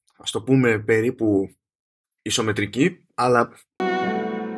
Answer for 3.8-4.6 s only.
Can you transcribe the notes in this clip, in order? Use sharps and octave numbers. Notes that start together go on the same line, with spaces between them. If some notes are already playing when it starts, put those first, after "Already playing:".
Already playing: F#3 G3 B3 C4 E4 F#4
G3
A3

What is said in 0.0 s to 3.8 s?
ας το πούμε περίπου ισομετρική, αλλά